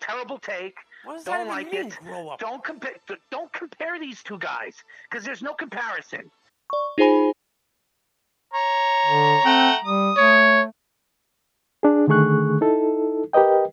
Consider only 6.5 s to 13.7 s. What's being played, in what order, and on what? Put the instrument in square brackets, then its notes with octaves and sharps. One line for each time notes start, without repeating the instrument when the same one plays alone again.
[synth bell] D5 C#6
D#4 F4 G#4 C5 G#5 B5
[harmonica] C#5 [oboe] A#5
[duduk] D3
[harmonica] A3 F#5 G5 [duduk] C4
[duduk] G3 [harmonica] D#6
[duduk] A3 [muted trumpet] C#5
[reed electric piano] D4 G#4
D3 D#3 A3 G#4 C#6 F#6
D#4 E4 A4
G4 A#4 B4 D#5 G5